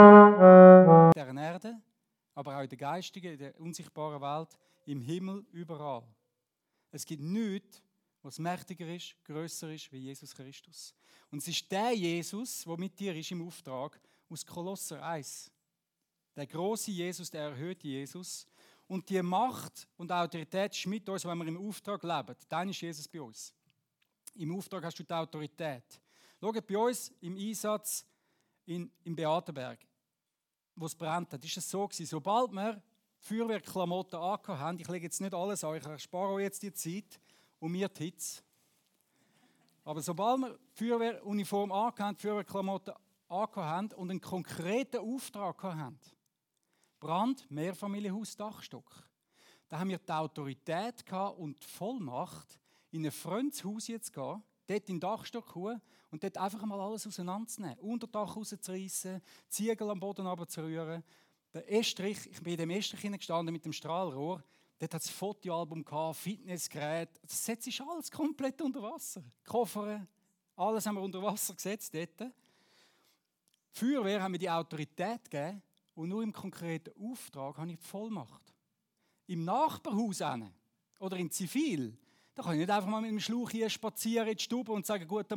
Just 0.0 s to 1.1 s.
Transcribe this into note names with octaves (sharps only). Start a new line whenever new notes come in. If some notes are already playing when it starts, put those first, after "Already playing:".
Already playing: G#3
F#3
E3